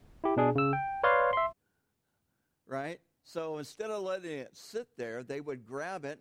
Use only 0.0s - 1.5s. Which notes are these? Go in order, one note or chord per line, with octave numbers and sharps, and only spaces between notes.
E4 G4
B2 D4 G#4
C#3 E6
G5
B4 C#5 D5 F5 C6
E5 C6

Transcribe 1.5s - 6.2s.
Right? So instead of letting it sit there, they would grab it